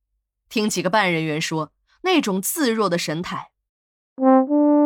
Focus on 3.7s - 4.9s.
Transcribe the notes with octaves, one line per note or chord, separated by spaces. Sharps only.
C4
D4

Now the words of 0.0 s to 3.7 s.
听几个办案人员说，那种自若的神态。